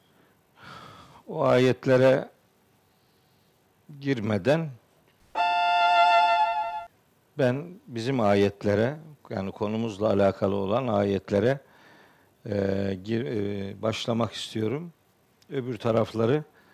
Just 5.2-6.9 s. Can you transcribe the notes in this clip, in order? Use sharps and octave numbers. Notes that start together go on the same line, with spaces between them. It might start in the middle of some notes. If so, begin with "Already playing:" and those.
F5 A5